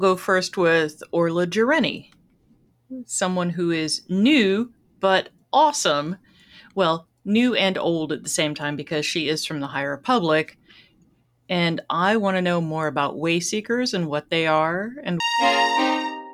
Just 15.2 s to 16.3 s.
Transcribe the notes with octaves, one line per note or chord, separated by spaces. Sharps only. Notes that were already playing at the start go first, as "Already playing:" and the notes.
Already playing: A#5
A#3 C#4 F4 G#4
C4 D#4 G4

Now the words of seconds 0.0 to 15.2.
go first with Orla Jareni, someone who is new but awesome. Well, new and old at the same time because she is from the High Republic. And I want to know more about Wayseekers and what they are and